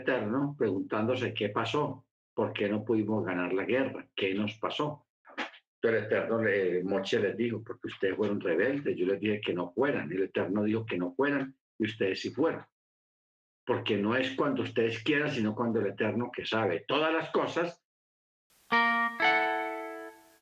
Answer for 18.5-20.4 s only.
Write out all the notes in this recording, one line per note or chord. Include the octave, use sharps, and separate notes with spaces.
A#3 A#4
E4 A4 F#5